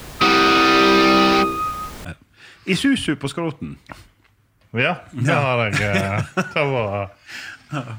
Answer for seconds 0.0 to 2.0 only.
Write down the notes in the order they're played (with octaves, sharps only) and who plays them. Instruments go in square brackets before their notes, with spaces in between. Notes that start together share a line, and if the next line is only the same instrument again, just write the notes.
[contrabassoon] C2 [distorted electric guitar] G3 F#4 [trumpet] D#6